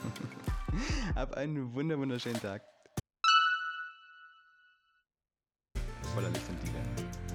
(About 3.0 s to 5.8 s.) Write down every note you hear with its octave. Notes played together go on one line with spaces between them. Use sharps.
E6 F#6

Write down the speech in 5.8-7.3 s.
voller Licht und Liebe.